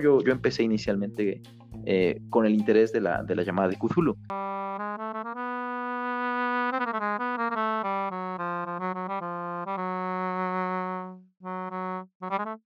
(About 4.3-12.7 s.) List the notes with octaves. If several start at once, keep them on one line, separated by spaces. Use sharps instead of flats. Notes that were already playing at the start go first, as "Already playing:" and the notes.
Already playing: G3
G#3
A3
A3
A#3
B3
C4
B3
A#3
A3
G#3
B3
A#3
A#3
A3
G3
F#3
F3
F3
F#3
F#3
G3
F3
G3
F#3
F#3
F#3
F#3
G3
G#3
A3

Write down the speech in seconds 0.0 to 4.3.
Yo, yo empecé inicialmente eh, con el interés de la, de la llamada de Cthulhu.